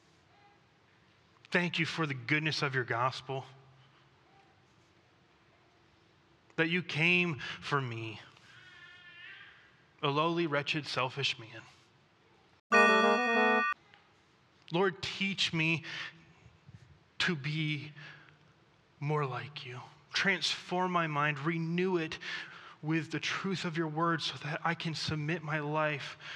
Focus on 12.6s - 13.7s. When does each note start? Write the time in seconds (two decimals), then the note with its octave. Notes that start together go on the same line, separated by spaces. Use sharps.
12.72 G#3 A#3 D6 F#6 A#6 D#7
12.87 G3 A3
13.02 G#3 A#3
13.17 B3
13.26 A#3
13.35 A3 B3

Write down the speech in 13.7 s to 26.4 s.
Lord, teach me to be more like you. Transform my mind, renew it with the truth of your word so that I can submit my life